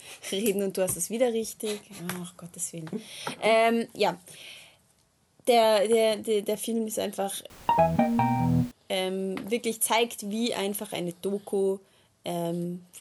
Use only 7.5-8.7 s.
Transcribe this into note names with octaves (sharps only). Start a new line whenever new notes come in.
A#5
E2 E5 G#5
A#3 D#5 G5
B2 G5 A#5
E2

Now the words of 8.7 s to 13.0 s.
ähm, wirklich zeigt, wie einfach eine Doku ähm,